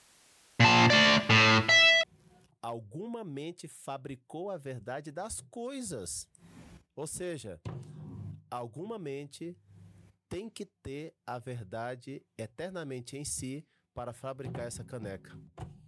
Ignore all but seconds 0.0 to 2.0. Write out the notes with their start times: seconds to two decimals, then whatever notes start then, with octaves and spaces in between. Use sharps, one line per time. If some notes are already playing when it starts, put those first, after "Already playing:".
0.60 A#2 A5
0.90 A3 D5
1.30 A2
1.69 E5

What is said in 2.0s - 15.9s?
alguma mente fabricou a verdade das coisas. Ou seja, alguma mente tem que ter a verdade eternamente em si para fabricar essa caneca.